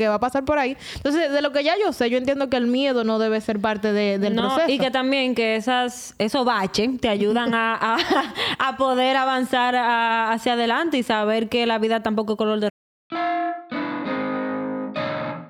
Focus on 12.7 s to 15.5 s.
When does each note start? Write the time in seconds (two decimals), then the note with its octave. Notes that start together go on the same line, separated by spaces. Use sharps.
13.12 E4 F5
13.72 B3 D4 E4
14.05 G#3 C4 D#4
14.96 B2 D3 E3 C#5 D#5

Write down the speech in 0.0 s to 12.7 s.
que va a pasar por ahí. Entonces, de lo que ya yo sé, yo entiendo que el miedo no debe ser parte de- del No, proceso. y que también que esas, esos baches te ayudan a, a, a poder avanzar a- hacia adelante y saber que la vida tampoco es color de